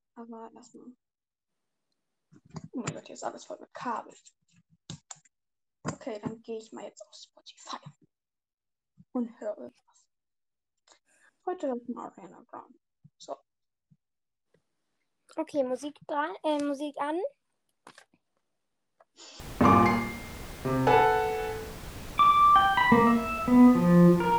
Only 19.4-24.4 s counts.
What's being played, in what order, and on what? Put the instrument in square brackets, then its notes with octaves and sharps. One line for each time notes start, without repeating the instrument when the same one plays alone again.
[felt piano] D#1 A#2 C6 D6
C7
C3
A4 B4 F#5 G#5
[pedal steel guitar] D6
G5
B5
A#3
E5
B3
F3
A#4